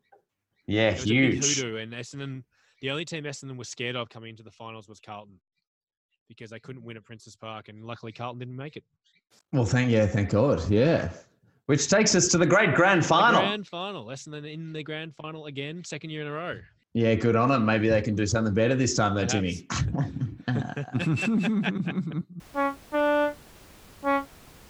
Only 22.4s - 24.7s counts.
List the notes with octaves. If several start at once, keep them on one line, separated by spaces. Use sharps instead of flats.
C#4
D4
C#4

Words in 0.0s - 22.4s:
Yeah, It was a big huge. hoodoo, and Essendon, the only team Essendon was scared of coming into the finals was Carlton. because they couldn't win at Princes Park, and luckily Carlton didn't make it. Well, thank yeah, thank God. Yeah. Which takes us to the great grand The final. grand final, Essendon in the grand final again, second year in a row. Yeah, good on them. Maybe they can do something better this time, though, Jimmy.